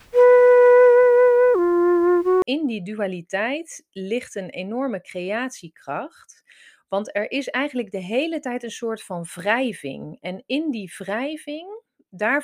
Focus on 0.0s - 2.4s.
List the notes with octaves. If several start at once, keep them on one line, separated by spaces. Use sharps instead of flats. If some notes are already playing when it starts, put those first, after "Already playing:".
B4
F#4
F4
F#4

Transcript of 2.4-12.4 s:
in die dualiteit ligt een enorme creatiekracht. Want er is eigenlijk de hele tijd een soort van wrijving. En in die wrijving daar